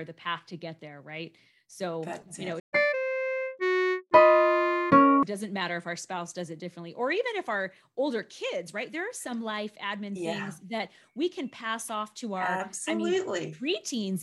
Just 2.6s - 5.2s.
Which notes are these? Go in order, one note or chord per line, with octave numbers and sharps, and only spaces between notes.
D5 C7
C5
F#4
F4 D#5 B5
C#4 A#4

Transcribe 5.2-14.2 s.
it doesn't matter if our spouse does it differently, or even if our older kids, right? There are some life admin yeah. things that we can pass off to our absolutely I mean, preteens.